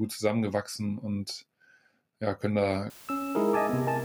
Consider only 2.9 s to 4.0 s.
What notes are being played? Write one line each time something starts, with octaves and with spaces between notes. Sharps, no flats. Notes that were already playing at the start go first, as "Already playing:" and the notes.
C#4 E6
G#3 D#4 E4 G#4 A#4
D#5 E5 G#5 A5 D6
C3 B3
A#4 G#5 A5